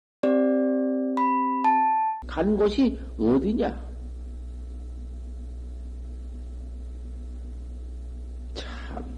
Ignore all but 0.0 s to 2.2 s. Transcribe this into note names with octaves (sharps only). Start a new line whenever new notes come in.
C4 G4 D5
B5
A5